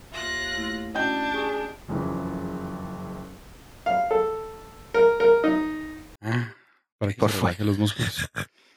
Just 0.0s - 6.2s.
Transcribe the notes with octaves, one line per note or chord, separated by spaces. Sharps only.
D#2 F4 E5 F#6 A#6
A3 A#3 E4
C#4 D4 E4 F#4 D#5 G5 G6
G4 G#4 C#6
F#1 F2 C#3 E3
F5
A4
A#4
A#4
D#4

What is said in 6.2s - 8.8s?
Ah para que por se relaje los músculos.